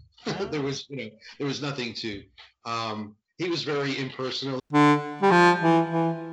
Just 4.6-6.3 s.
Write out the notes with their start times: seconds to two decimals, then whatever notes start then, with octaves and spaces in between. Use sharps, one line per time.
4.73 D3
5.22 G3
5.31 F3
5.60 E3
5.90 E3